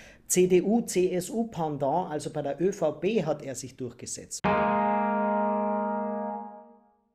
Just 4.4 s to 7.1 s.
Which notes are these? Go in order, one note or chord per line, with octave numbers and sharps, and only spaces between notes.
G#3 A#3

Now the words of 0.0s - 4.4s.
CDU, CSU Pendant, also bei der ÖVP hat er sich durchgesetzt.